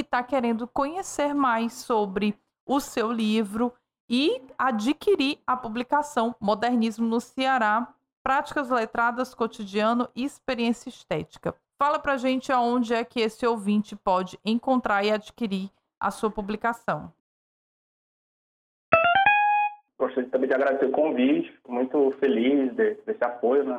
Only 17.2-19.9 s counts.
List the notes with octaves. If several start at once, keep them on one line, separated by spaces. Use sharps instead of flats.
E5
F5
G5
G#5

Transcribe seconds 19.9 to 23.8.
Gostaria também de agradecer o convite, fico muito feliz desse apoio, né?